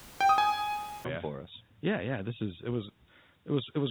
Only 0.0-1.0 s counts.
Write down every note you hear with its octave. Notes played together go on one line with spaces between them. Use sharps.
G5
D#6
G#5